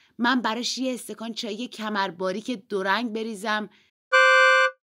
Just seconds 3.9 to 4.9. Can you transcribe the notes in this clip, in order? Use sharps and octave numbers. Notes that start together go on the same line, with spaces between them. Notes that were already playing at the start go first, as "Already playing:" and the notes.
C5 D6 F#6